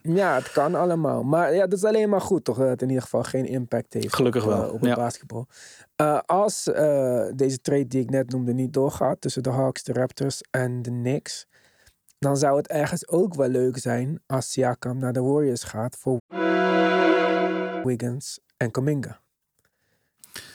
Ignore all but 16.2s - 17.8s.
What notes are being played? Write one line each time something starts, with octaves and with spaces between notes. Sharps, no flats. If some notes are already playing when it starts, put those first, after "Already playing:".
F#3 E4 B4 F5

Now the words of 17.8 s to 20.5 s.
Wiggins en Kuminga.